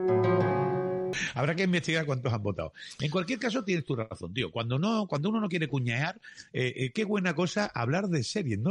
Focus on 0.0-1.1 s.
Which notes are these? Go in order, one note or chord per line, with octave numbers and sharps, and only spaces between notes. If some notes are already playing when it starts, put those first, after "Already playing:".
Already playing: F#3
A2
F3
C#3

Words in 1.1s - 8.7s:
habrá que investigar cuántos han votado. En cualquier caso, tienes tu razón, tío. Cuando no, cuando uno no quiere cuñear, eh, eh, qué buena cosa hablar de series, ¿no?